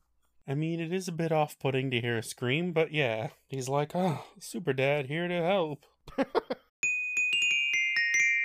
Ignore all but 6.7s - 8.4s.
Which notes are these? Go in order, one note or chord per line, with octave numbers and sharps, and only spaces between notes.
D#7
D#7
F7
D#7
D7
C7
A#6
C7
D7